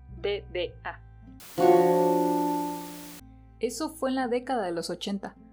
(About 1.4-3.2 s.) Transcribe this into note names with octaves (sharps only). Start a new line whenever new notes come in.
F3 D4 F#4 C#5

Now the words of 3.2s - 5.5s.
Eso fue en la década de los 80,